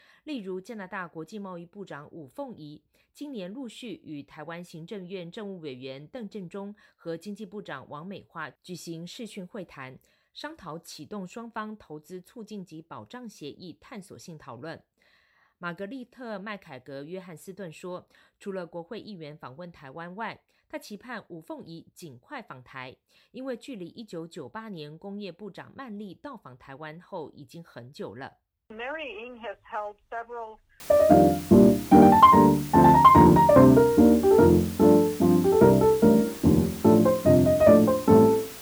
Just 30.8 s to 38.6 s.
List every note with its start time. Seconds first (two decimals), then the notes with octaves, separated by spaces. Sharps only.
30.90 D5
30.99 D#5
31.09 F2 D#3 G3 D4 F5
31.51 C2 A#2 G3 A#3 D4
31.91 G2 D#3 G3 A#3 D4 G5
32.02 G5
32.12 A5
32.22 C6
32.32 D2 D3 G3 A#3 A#5
32.73 D2 D3 F3 C4 A5
32.84 A5
32.94 A#5
33.05 C6
33.15 F1 D#2 D3 F3 A#5
33.36 A#5
33.49 D5
33.56 D2 C3 G3 C4 C5
33.76 A#4
33.97 D#2 D#3 A#3 D4
34.23 G4
34.31 A4
34.38 F1 F2 D#3 A3 A#4
34.79 G2 F3 A3 D4 A4
35.20 G2 F3 C4
35.44 G4
35.52 A4
35.61 C2 C3 G3 D4 A#4
35.81 A4
36.02 A1 A2 G3 D4 A#4
36.43 F1 D#2 D#3
36.84 A1 A2 F3 A3 D4 A4
37.05 C5
37.25 G1 F2 C3 D#5
37.46 D#5
37.60 D#5
37.66 A#1 A2 A3 D5
37.87 C5
38.07 A1 A2 G3 C4 A4